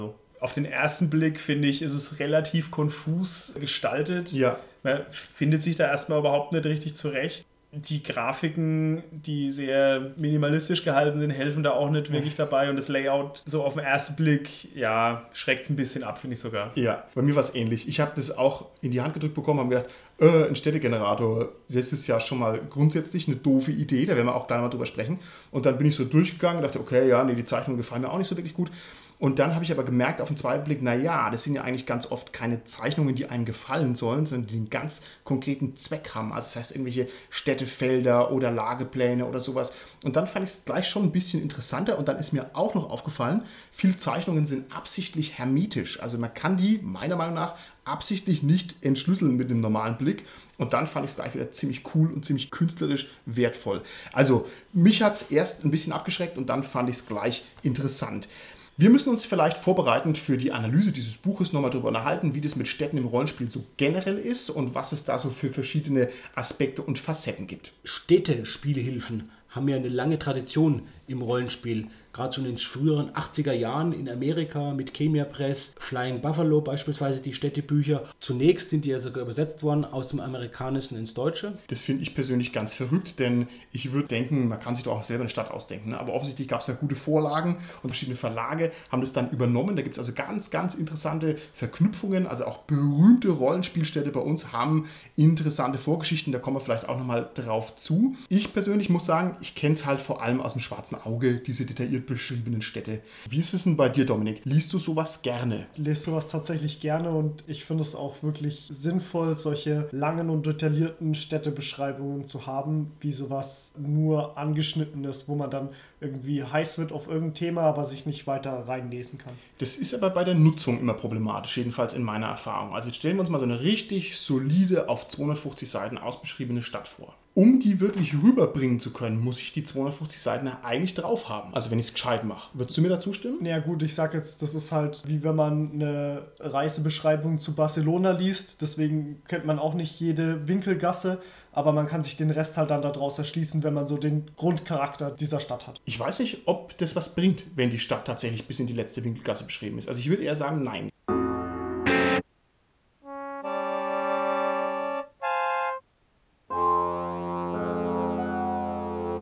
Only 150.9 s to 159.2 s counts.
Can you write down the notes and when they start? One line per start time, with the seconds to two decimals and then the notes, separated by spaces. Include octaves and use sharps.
151.08 A1 F2 F#4 D#6
151.87 F#2 C4 C#4 A4
153.05 C#4
153.44 G3 C#4 D5 A5
155.23 C5 F5 G#5 A5
156.50 F2 C5 G#5
157.53 G#2
158.18 F#5